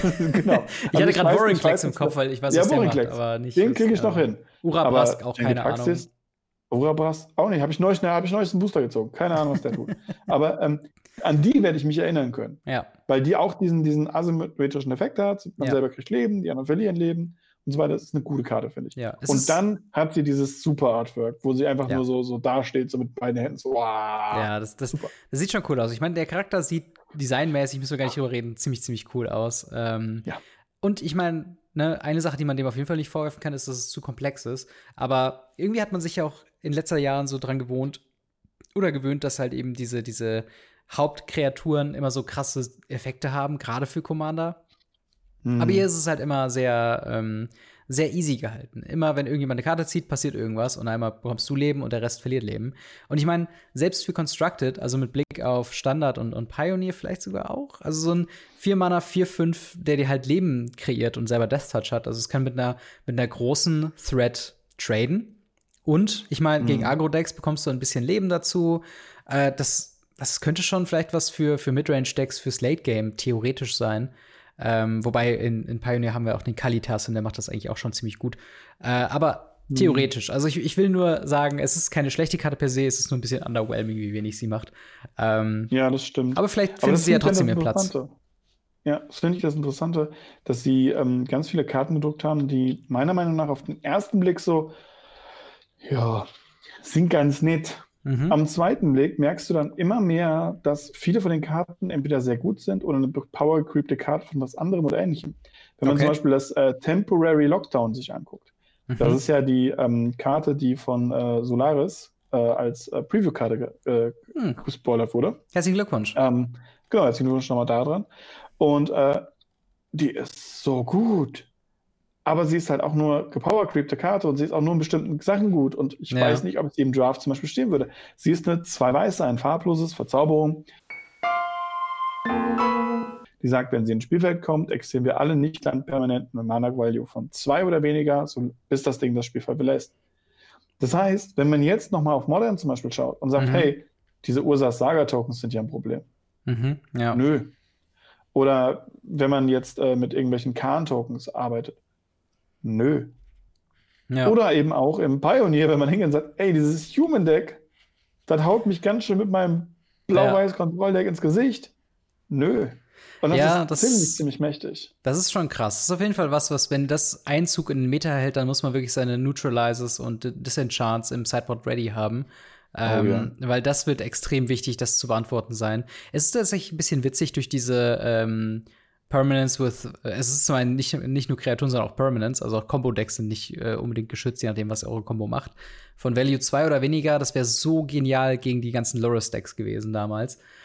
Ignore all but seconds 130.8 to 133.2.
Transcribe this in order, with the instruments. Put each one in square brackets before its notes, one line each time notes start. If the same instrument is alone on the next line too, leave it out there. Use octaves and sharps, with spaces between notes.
[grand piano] C#7
[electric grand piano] F5 D6 F6 [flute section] C6 [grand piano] C7
[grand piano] F2 A6 [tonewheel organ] A#3
[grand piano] G#4 B4 [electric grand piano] B5 C#6 E6